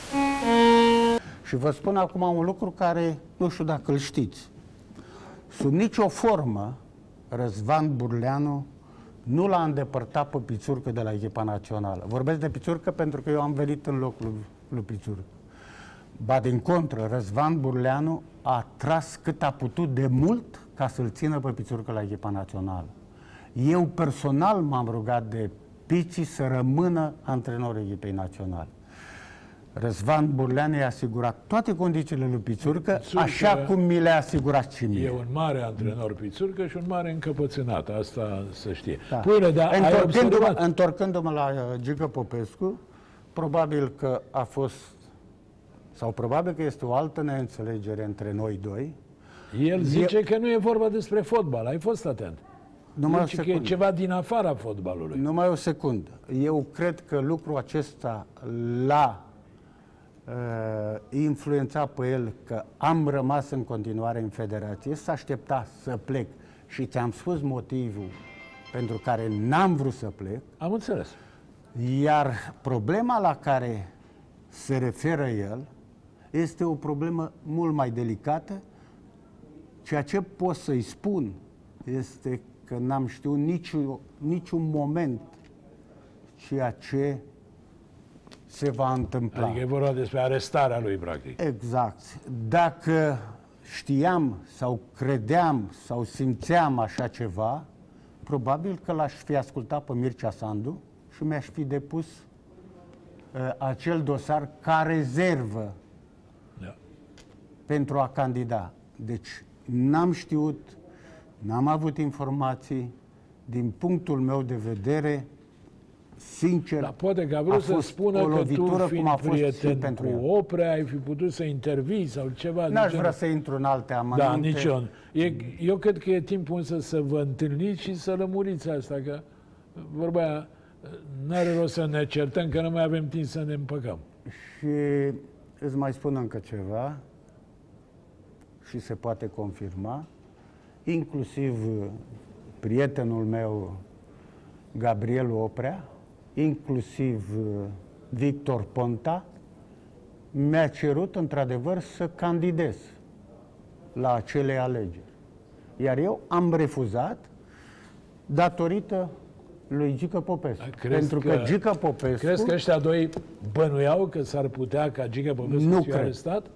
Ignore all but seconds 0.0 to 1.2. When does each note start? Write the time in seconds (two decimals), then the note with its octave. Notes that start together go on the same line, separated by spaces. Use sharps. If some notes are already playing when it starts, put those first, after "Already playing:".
0.12 C#4
0.44 A#3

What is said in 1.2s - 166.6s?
Și vă spun acum un lucru care nu știu dacă îl știți. Sub nicio formă, Răzvan Burleanu nu l-a îndepărtat pe Pițurcă de la echipa națională. Vorbesc de Pițurcă pentru că eu am venit în locul lui, lui Pițurcă. Ba din contră, Răzvan Burleanu a tras cât a putut de mult ca să-l țină pe Pițurcă la echipa națională. Eu personal m-am rugat de Pici să rămână antrenorul echipei naționale. Răzvan Burleanu i-a asigurat toate condițiile lui Pițurcă, Pițurcă așa cum mi le-a asigurat și mie. E un mare antrenor Pițurcă și un mare încăpățânat, asta să știe. Da. Pune, dar întorcându-mă, întorcându-mă la uh, Gică Popescu, probabil că a fost, sau probabil că este o altă neînțelegere între noi doi. El zice Eu... că nu e vorba despre fotbal, ai fost atent. Numai deci că e ceva din afara fotbalului. Numai o secundă. Eu cred că lucrul acesta l-a uh, influențat pe el că am rămas în continuare în federație, s-a aștepta să plec și ți-am spus motivul pentru care n-am vrut să plec. Am înțeles. Iar problema la care se referă el este o problemă mult mai delicată. Ceea ce pot să-i spun este că n-am știut niciun, niciun moment ceea ce se va întâmpla. Adică e vorba despre arestarea lui, practic. Exact. Dacă știam sau credeam sau simțeam așa ceva, probabil că l-aș fi ascultat pe Mircea Sandu și mi-aș fi depus uh, acel dosar ca rezervă da. pentru a candida. Deci n-am știut, n-am avut informații, din punctul meu de vedere, sincer, Dar poate că a vrut să spună o lovitură, că tu, fiind cum a fost prieten pentru cu Oprea, ai fi putut să intervii sau ceva. N-aș vrea să intru în alte amănunte. Da, nici eu. E, eu cred că e timpul să, să vă întâlniți și să lămuriți asta, că vorba aia, n-are rost să ne certăm, că nu mai avem timp să ne împăcăm. Și îți mai spun încă ceva și se poate confirma, inclusiv prietenul meu, Gabriel Oprea, inclusiv uh, Victor Ponta, mi-a cerut într-adevăr să candidez la acele alegeri. Iar eu am refuzat datorită lui Gică Popescu. Crezi pentru că, că Gică Popescu... Crezi că ăștia doi bănuiau că s-ar putea ca Gică Popescu nu să fie arestat?